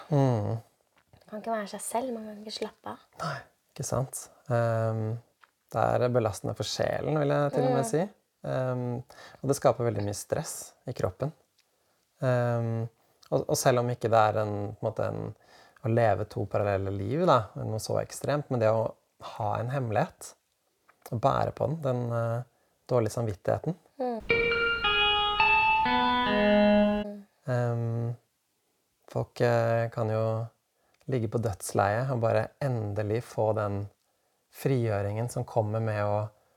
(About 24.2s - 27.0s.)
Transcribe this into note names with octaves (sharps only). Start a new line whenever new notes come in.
A#4
F6
G#4
A5
B3
G#3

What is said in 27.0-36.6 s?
Um, Folk uh, kan jo ligge på dødsleiet og bare endelig få den frigjøringen som kommer med å